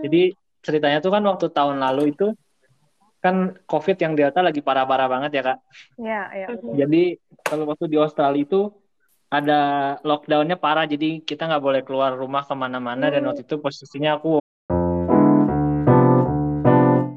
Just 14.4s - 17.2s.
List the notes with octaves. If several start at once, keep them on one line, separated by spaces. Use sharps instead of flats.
F2
D3 G#3 B3 E4
D2
C3 F3 B3 D4
D2
C3 F3 B3 D4